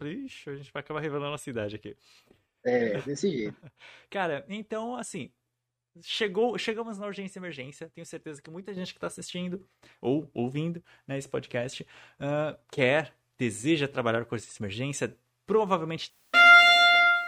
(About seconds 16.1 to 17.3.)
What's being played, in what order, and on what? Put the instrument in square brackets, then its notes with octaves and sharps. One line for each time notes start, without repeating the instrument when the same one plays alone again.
[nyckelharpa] F5